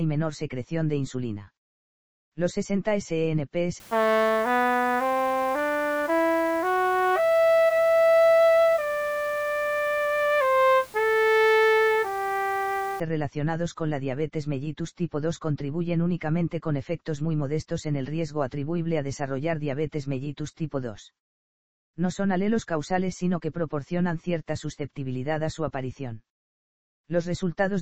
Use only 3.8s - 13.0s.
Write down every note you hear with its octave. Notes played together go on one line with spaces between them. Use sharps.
A3
B3
C4
D4
E4
F#4
E5
E5
D5
C5
A4
G4